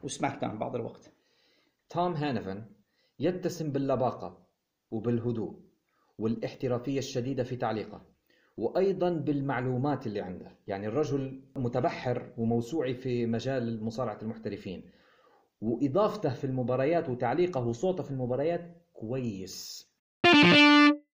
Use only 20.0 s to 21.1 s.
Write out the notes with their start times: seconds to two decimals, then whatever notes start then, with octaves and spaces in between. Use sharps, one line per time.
20.25 F4
20.34 D4
20.43 F3
20.52 D4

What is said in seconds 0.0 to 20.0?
و SmackDown بعض الوقت. توم هانيفان يتسم باللباقة وبالهدوء والاحترافية الشديدة في تعليقه وأيضا بالمعلومات اللي عنده. يعني الرجل متبحر وموسوعي في مجال مصارعة المحترفين. وإضافته في المباريات وتعليقه وصوته في المباريات كويس.